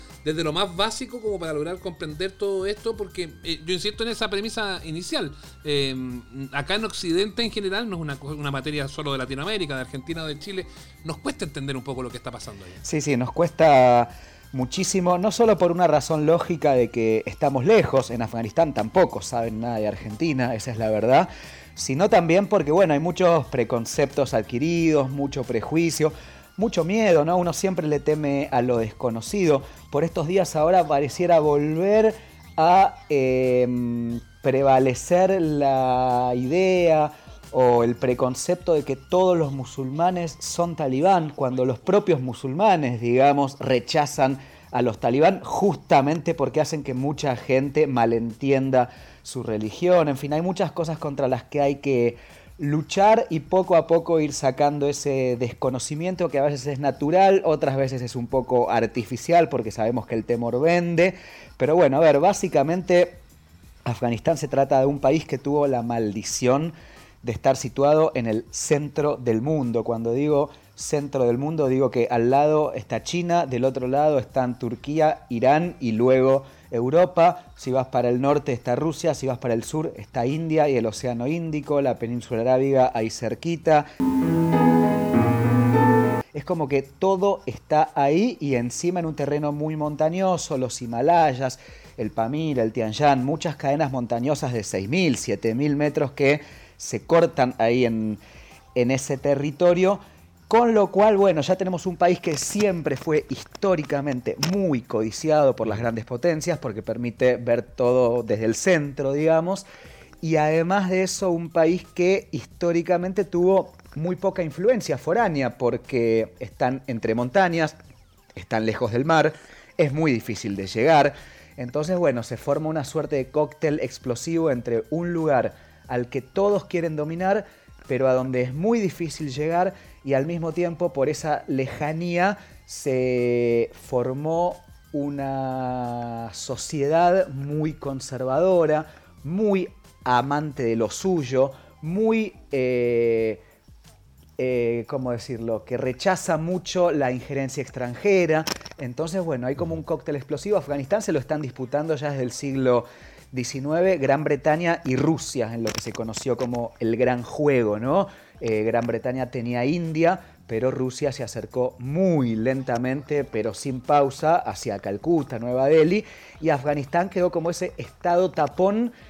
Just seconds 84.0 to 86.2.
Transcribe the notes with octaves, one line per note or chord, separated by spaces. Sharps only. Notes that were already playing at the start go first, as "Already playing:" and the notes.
Already playing: F2 G#3
E3
B3 G#4
G#3
A#2
B3
B3 A4
G#3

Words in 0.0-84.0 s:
desde lo más básico como para lograr comprender todo esto, porque eh, yo insisto en esa premisa inicial. Eh, acá en Occidente en general no es una, una, materia solo de Latinoamérica, de Argentina o de Chile, nos cuesta entender un poco lo que está pasando ahí. Sí, sí, nos cuesta muchísimo, no solo por una razón lógica de que estamos lejos, en Afganistán tampoco saben nada de Argentina, esa es la verdad, sino también porque, bueno, hay muchos preconceptos adquiridos, mucho prejuicio mucho miedo, ¿no? Uno siempre le teme a lo desconocido. Por estos días ahora pareciera volver a em, prevalecer la idea o el preconcepto de que todos los musulmanes son talibán, cuando los propios musulmanes, digamos, rechazan a los talibán justamente porque hacen que mucha gente malentienda su religión. En fin, hay muchas cosas contra las que hay que luchar y poco a poco ir sacando ese desconocimiento que a veces es natural, otras veces es un poco artificial porque sabemos que el temor vende. Pero bueno, a ver, básicamente Afganistán se trata de un país que tuvo la maldición de estar situado en el centro del mundo. Cuando digo centro del mundo, digo que al lado está China, del otro lado están Turquía, Irán y luego Europa, si vas para el norte está Rusia, si vas para el sur está India y el Océano Índico, la península arábiga ahí cerquita.